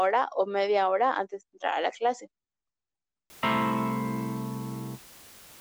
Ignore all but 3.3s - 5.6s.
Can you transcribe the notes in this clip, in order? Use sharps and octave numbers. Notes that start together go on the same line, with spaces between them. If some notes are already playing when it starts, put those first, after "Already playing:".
C2 A3 E4 C5 E5 A#5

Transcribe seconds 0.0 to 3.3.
hora o media hora antes de entrar a la clase.